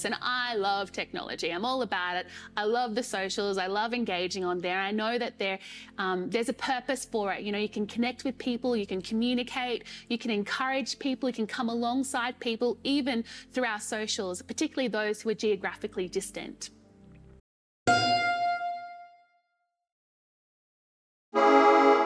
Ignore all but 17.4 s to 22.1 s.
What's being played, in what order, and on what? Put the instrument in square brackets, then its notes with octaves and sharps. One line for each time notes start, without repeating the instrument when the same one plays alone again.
[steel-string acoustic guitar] F5
[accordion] A#3 C#4 E4 G#4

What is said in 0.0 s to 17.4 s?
And I love technology. I'm all about it. I love the socials. I love engaging on there. I know that there, um, there's a purpose for it. You know, you can connect with people, you can communicate, you can encourage people, you can come alongside people, even through our socials, particularly those who are geographically distant.